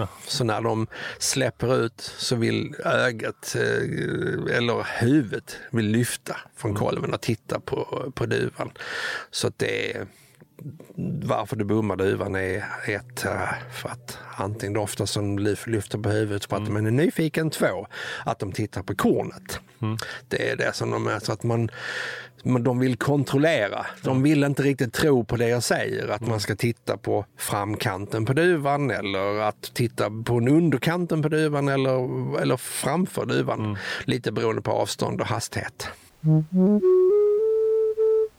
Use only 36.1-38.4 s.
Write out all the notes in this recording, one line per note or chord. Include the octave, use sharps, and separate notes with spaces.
D#3
F#3
G#3
F#4
G#4
A4
A4